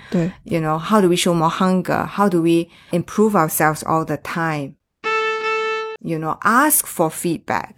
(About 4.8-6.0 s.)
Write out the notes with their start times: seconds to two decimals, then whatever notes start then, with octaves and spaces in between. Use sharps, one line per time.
5.04 A4
5.43 A4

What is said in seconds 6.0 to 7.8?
You know, ask for feedback.